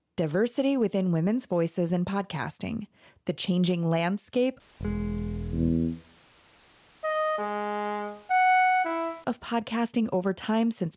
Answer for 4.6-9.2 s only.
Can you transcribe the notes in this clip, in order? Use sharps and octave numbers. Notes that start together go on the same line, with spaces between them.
E1 G#3
E2
D#5
G#3
F#5
E4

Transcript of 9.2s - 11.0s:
of podcasting over time since